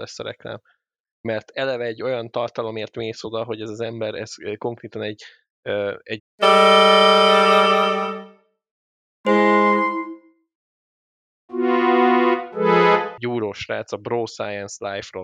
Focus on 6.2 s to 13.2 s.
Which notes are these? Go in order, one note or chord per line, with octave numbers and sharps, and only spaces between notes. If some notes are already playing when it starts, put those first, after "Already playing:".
G3 G#3 A4 D5 D#5
G#3 E4 C5 C6
B3 F4 F#4
F3 G#3 G#4 A4 B4